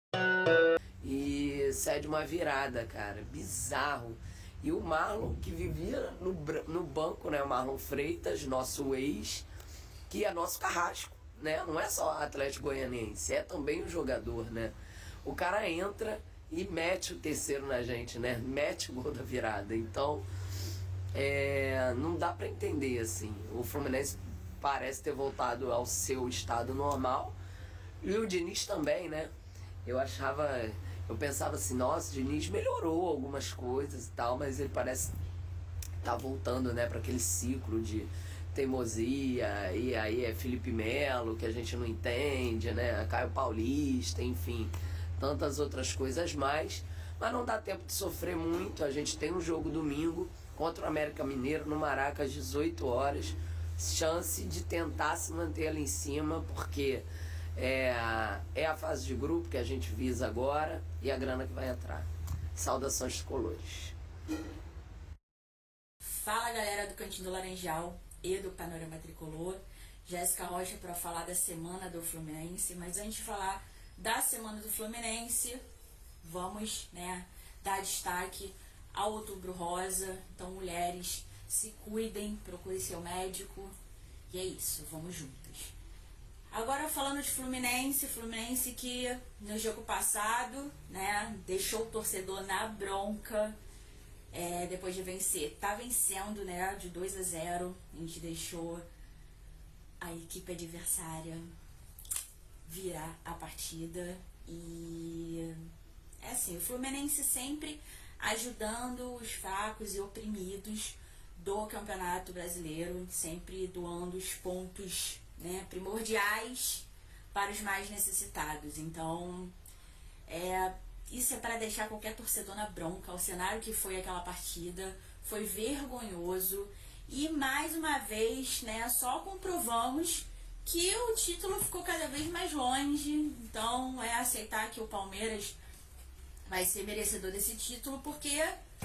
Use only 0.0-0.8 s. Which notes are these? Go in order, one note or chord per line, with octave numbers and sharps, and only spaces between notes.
F#3
E3